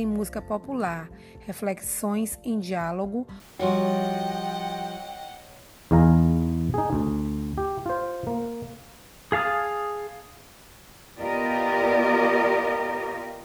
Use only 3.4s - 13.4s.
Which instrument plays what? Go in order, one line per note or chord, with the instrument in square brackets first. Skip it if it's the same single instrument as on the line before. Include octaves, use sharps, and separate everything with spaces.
[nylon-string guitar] F3 G3 F#4 [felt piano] C#5 [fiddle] D#5 F#5 [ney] G5
[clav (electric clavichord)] E2 D#4 G#4 F5 A#5
D#4 G#4
D2
G4
F4 C5
A#3
[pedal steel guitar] G#4 F5 A5 D#6 F6
[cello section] B3 F4 G4 A#4 D5 D#5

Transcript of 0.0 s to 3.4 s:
em Música Popular, Reflexões em Diálogo